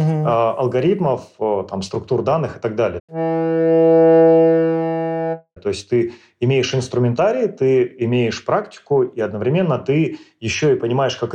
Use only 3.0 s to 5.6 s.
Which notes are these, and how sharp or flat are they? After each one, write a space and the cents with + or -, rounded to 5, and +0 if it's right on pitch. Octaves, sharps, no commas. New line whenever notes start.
E3 -15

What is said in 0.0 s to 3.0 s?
э, алгоритмов, э, там, структур данных и так далее.